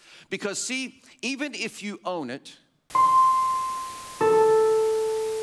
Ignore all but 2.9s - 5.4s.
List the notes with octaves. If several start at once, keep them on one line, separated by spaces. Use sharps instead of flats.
C6
A4